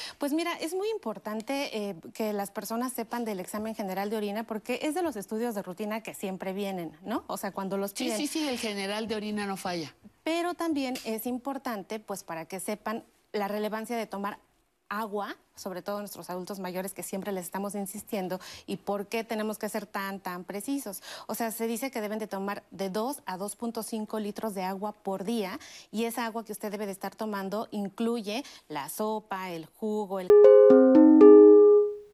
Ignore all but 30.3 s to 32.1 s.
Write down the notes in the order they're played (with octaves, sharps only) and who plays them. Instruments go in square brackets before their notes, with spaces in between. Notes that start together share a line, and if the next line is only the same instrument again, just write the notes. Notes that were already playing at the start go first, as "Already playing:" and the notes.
Already playing: [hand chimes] G#4
C5
C4
D#4
G#4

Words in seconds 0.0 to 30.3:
pues mira, es muy importante eh, que las personas sepan del examen general de orina porque es de los estudios de rutina que siempre vienen, ¿no? O sea, cuando los Sí, piden. sí, sí, el general de orina no falla. Pero también es importante, pues, para que sepan la relevancia de tomar agua, sobre todo nuestros adultos mayores que siempre les estamos insistiendo, y por qué tenemos que ser tan, tan precisos. O sea, se dice que deben de tomar de 2 a 2.5 litros de agua por día, y esa agua que usted debe de estar tomando incluye la sopa, el jugo, el